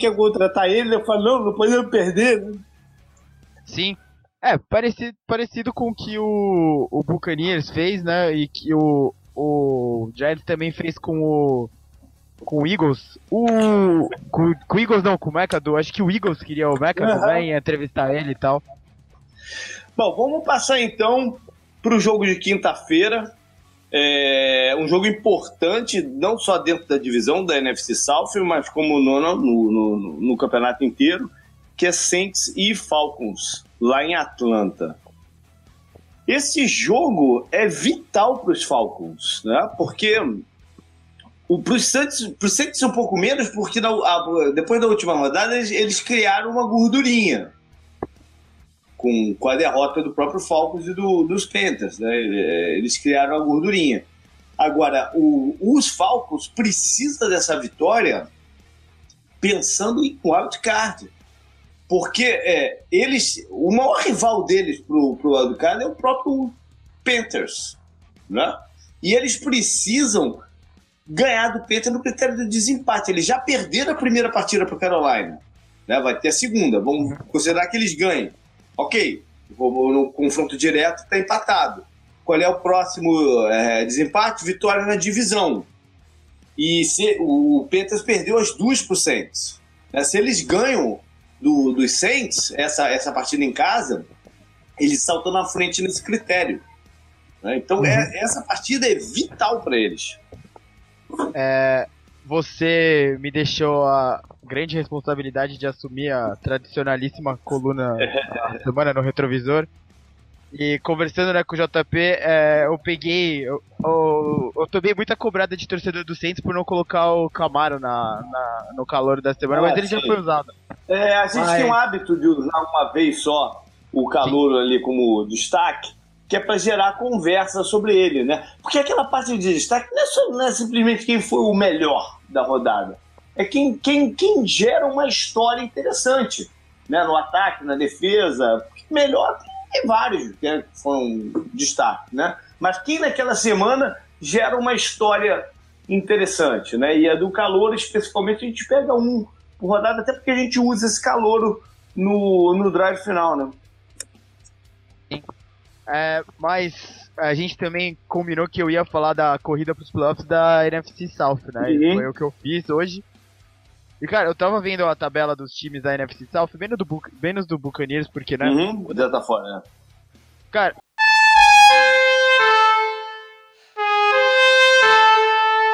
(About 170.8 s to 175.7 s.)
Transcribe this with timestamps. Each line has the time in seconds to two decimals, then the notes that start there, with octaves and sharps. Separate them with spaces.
171.00 A5
171.35 G#5
171.70 C5
172.39 A4
173.78 G#4
174.13 C5
174.82 A4
175.16 A4